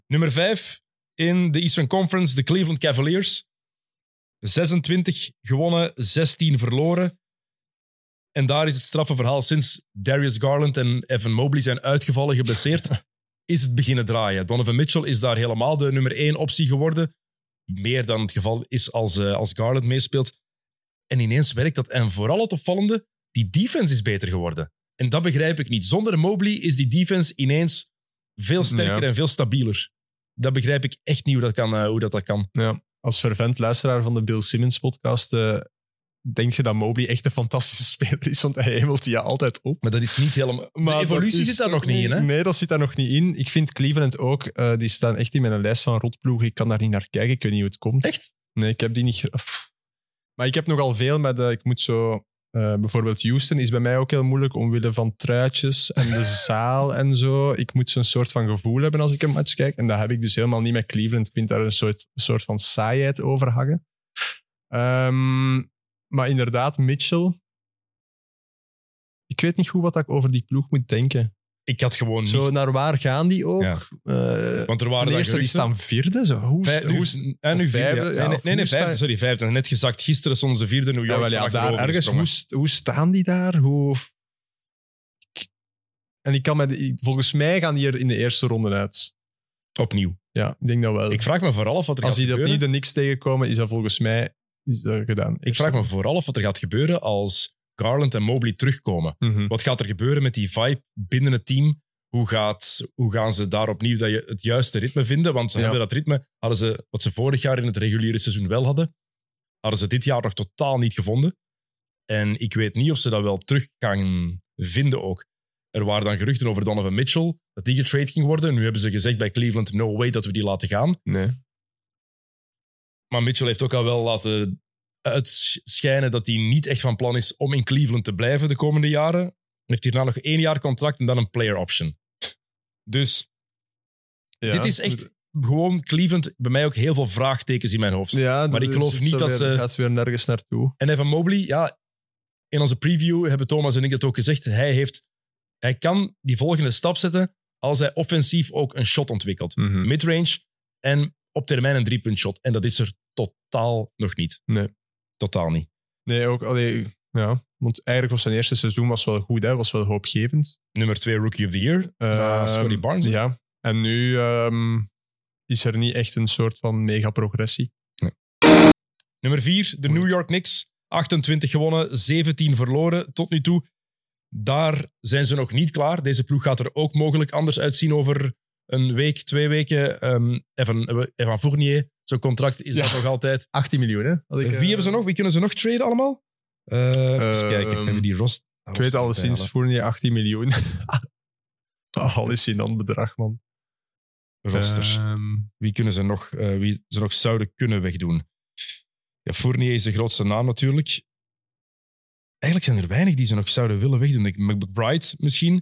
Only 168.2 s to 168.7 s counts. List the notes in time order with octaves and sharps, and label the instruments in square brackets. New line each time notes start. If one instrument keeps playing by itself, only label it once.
[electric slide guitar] F3 A#3 D4 G4 A#4 [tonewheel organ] D#4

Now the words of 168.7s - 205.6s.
Nummer vier, de New York Knicks. 28 gewonnen, 17 verloren tot nu toe. Daar zijn ze nog niet klaar. Deze ploeg gaat er ook mogelijk anders uitzien over een week, twee weken. Ehm Evan, Evan Fournier, zo'n contract is dat nog altijd. 18 miljoen, hè? Had ik, Wie eh, hebben ze nog? Wie kunnen ze nog traden allemaal? Eh even Ehm, kijken. Hebben die Rost? Ik weet al sinds Fournier 18 miljoen. Hallucinant bedrag, man. Rosters. Ehm, Wie kunnen ze nog, eh, wie ze nog zouden kunnen wegdoen? Ja, Fournier is de grootste naam natuurlijk. Eigenlijk zijn er weinig die ze nog zouden willen wegdoen. McBride misschien.